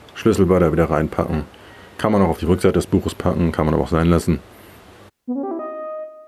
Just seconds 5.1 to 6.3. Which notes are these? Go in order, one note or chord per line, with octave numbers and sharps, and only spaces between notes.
B3
C#4
G4
E4
D#5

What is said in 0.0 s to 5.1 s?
Schlüsselwörter wieder reinpacken. Kann man auch auf die Rückseite des Buches packen, kann man aber auch sein lassen.